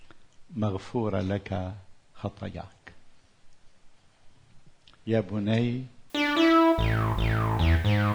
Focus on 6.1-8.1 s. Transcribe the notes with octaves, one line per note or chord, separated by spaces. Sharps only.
D4
E4
A1
A1
E2
G#2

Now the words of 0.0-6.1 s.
مغفورة لك خطاياك. يا بني